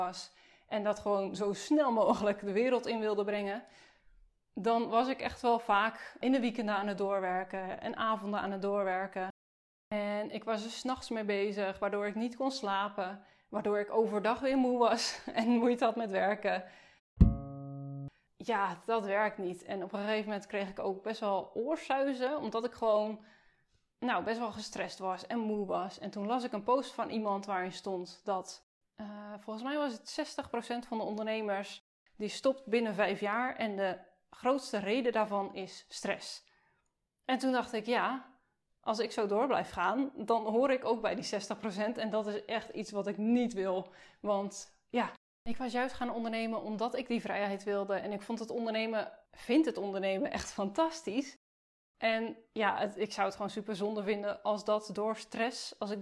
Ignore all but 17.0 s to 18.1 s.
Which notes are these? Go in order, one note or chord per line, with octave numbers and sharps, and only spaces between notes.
C#3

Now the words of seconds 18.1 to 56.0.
ja, dat werkt niet. En op een gegeven moment kreeg ik ook best wel oorsuizen, omdat ik gewoon nou, best wel gestrest was en moe was. En toen las ik een post van iemand waarin stond dat, uh, volgens mij was het 60% van de ondernemers die stopt binnen vijf jaar en de grootste reden daarvan is stress. En toen dacht ik, ja, als ik zo door blijf gaan, dan hoor ik ook bij die 60% en dat is echt iets wat ik niet wil. Want ja, ik was juist gaan ondernemen omdat ik die vrijheid wilde. En ik vond het ondernemen, vind het ondernemen echt fantastisch. En ja, ik zou het gewoon super zonde vinden als dat door stress, als ik